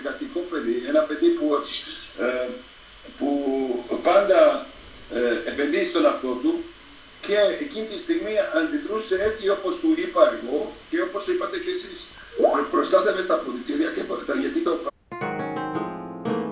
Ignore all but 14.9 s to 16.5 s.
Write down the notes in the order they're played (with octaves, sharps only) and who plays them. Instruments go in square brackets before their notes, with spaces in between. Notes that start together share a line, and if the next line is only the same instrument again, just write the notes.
[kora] F4
G#2 D#3 F#3 F#4
C#4
C4
A2 F3 G#3
G#2 E3 A3 A#3